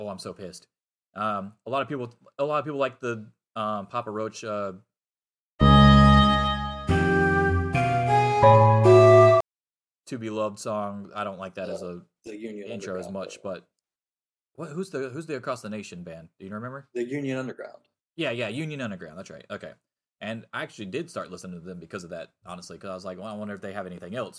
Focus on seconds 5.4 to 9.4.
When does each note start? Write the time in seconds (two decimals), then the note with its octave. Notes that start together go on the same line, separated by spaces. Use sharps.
5.61 C#2 D#5 G#5
6.89 F2 D#3 G4
7.74 B2 F5
8.07 G#4 G#5
8.42 A2 C#5 B5
8.85 F#4 E5 D6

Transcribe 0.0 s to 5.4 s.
Oh, I'm so pissed. Um, a lot of people, a lot of people like the um, Papa Roach uh,